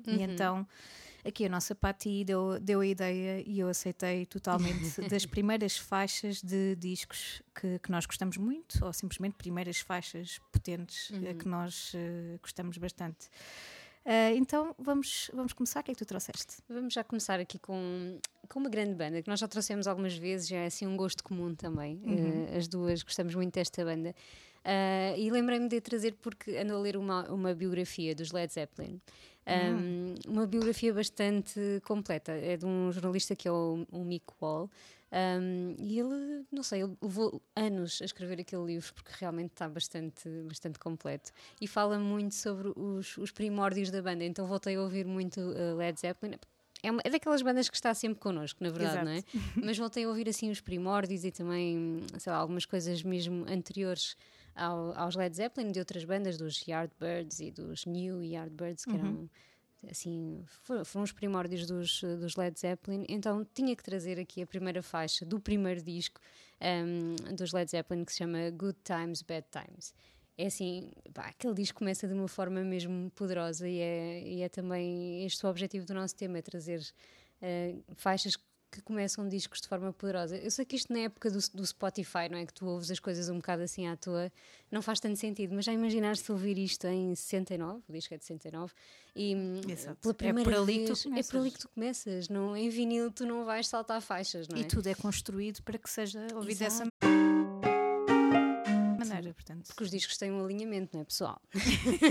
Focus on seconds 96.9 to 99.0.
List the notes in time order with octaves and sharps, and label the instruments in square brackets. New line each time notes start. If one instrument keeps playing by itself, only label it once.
[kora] G3 C#5 [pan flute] D#4
[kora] C#4 G#4 [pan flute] F#5
[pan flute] C#4 [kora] G4 A#4
[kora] D#5 F5
[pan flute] G#3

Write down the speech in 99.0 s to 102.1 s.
maneira, portanto, Porque os discos têm um alinhamento, não é, pessoal?